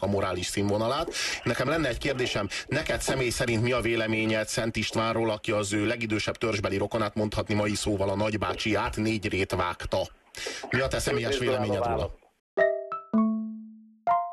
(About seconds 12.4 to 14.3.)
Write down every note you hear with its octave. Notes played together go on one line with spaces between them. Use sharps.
G4 D#5 E5 A#6
E6
A3 C#6
F5 A#5 C6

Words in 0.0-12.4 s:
morális színvonalát. Nekem lenne egy kérdésem, neked személy szerint mi a véleményed Szent Istvánról, aki az ő legidősebb törzsbeli rokonát mondhatni mai szóval a nagybácsiát négy rét vágta? Mi a te személyes véleményed róla?